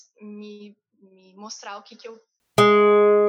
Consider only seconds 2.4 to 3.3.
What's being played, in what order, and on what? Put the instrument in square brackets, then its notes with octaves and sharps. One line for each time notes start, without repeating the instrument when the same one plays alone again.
[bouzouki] G#3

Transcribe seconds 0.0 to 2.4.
me, me mostrar o que, que eu